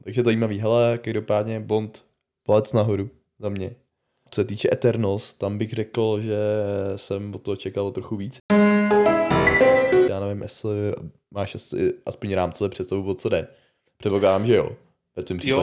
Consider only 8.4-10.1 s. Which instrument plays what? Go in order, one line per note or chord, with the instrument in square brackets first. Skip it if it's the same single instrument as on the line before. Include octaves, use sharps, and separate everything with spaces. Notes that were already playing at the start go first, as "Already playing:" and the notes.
[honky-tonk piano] G#3
G#4
E4
F1
B6
C4
F#4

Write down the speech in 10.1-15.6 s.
Já nevím, jestli máš asi, aspoň rámcové představu, o co jde. Předpokládám, že jo. V tom případě.